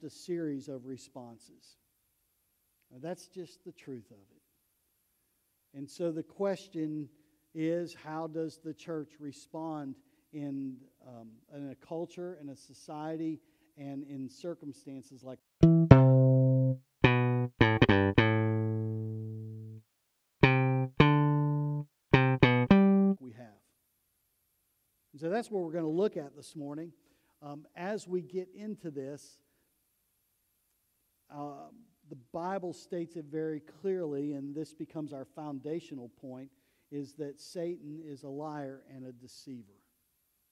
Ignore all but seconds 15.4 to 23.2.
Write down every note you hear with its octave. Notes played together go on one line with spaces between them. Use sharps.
E3
C3
B2
A2
A2
G2
A2
C3
D3
C3
B2
G3